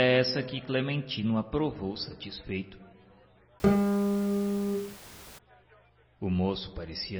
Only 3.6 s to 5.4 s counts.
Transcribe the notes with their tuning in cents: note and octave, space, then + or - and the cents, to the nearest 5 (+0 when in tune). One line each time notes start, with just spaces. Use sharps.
G3 +45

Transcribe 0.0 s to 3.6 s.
essa que Clementino aprovou satisfeito.